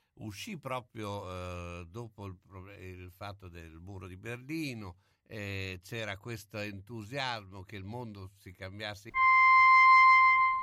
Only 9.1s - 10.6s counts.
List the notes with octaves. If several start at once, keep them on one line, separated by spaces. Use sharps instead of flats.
C6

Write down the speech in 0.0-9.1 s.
uscì proprio eh, dopo il, il, fatto del muro di Berlino, eh, c'era questo entusiasmo che il mondo si cambiasse